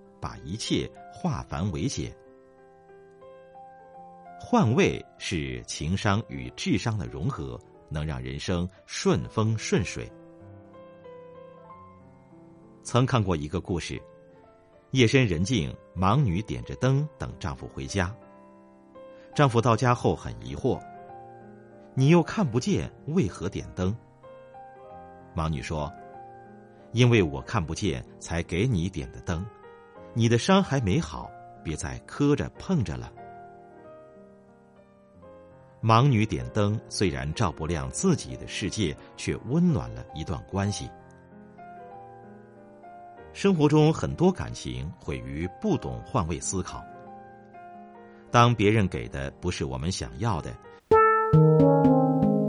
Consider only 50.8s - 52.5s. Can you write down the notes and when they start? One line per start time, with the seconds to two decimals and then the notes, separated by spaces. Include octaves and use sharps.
50.91 A4
51.33 D#3
51.60 C#4
51.84 C4
52.23 G#3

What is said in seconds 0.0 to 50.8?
把一切化繁为简。换位是情商与智商的融合，能让人生顺风顺水。曾看过一个故事：夜深人静，盲女点着灯等丈夫回家。丈夫到家后很疑惑：“你又看不见，为何点灯？”盲女说。因为我看不见，才给你点的灯。你的伤还没好，别再磕着碰着了。盲女点灯，虽然照不亮自己的世界，却温暖了一段关系。生活中很多感情毁于不懂换位思考。当别人给的不是我们想要的，